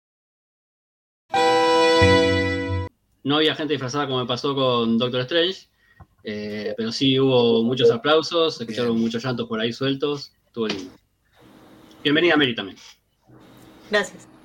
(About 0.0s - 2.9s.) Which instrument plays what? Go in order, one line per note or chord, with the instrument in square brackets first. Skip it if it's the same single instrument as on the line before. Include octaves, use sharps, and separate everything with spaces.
[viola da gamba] E4 B4 [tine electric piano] G5
[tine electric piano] F#2 B6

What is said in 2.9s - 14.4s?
No había gente disfrazada como me pasó con Doctor Strange. Eh, pero sí hubo muchos aplausos, escucharon muchos llantos por ahí sueltos. Estuvo lindo. Bienvenida, Mary, también. Gracias.